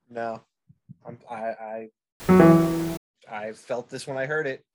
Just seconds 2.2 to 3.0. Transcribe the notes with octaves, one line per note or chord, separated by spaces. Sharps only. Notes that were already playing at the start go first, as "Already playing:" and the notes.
F#3
E3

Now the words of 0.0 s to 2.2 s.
no, I'm, I, I